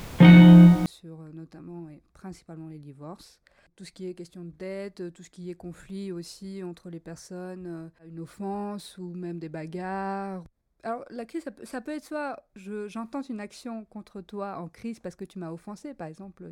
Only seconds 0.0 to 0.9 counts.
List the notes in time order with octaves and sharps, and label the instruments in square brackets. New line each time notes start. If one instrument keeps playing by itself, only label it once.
[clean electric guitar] F3 D#4 F#5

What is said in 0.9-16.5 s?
sur euh, notamment et principalement les divorces, tout ce qui est question de dette, tout ce qui est conflit aussi entre les personnes, euh, une offense ou même des bagarres. Alors la crise, ça peut, être soit j'entends une action contre toi en crise parce que tu m'as offensé, par exemple,